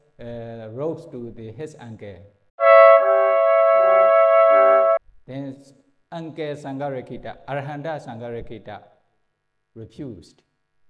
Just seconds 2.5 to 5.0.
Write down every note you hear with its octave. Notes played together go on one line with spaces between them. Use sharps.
C#5 E5
C#4 G4 C#5 E5
G3 C#4 F#4
A#3 D4 G4